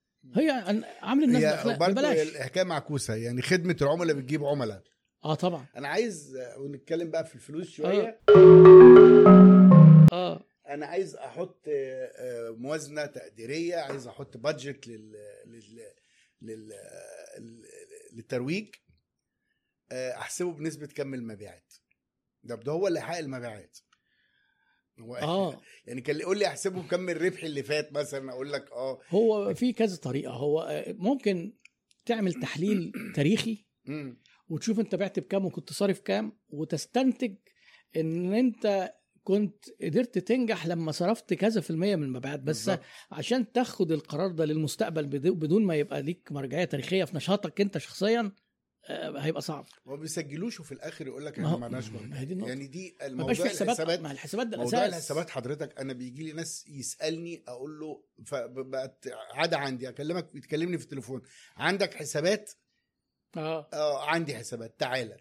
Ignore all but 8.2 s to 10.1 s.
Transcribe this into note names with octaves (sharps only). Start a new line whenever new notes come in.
G#4
E3 F#4
F#4
B3
G#4
F#3
D#3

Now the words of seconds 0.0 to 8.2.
هي عامل الناس هي برضه ببلاش. الحكاية معكوسة. يعني خدمة العملاء بتجيب عملاء. آه طبعا. أنا عايز آه، ونتكلم بقى في الفلوس شوية.